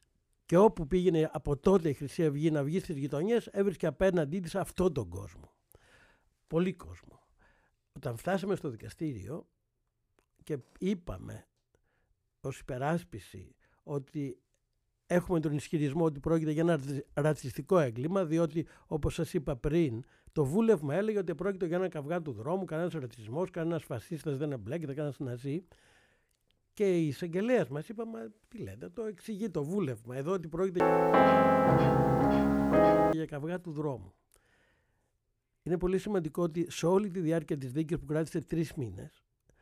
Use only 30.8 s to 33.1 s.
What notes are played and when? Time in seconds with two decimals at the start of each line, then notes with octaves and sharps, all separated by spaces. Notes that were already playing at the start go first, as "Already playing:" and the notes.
Already playing: E3 C4 F#4 A4 C#5
31.13 F#2 E3 G#3 C4 E4
31.66 C#2 C3 E3 A3 C4
32.19 C#2 C#3 G#3
32.71 E3 C4 D#4 G#4 D#5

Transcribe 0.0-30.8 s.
και όπου πήγαινε από τότε η Χρυσή Αυγή να βγει στις γειτονιές έβρισκε απέναντί της αυτόν τον κόσμο. Πολύ κόσμο. Όταν φτάσαμε στο δικαστήριο και είπαμε ως υπεράσπιση ότι έχουμε τον ισχυρισμό ότι πρόκειται για ένα ρατσιστικό έγκλημα, διότι όπως σας είπα πριν, το βούλευμα έλεγε ότι πρόκειται για ένα καυγά του δρόμου, κανένας ρατσισμός, κανένας φασίστας δεν εμπλέκεται, κανένας ναζί. Και η εισαγγελέας μας είπε, Μα τι λέτε, το εξηγεί το βούλευμα εδώ ότι πρόκειται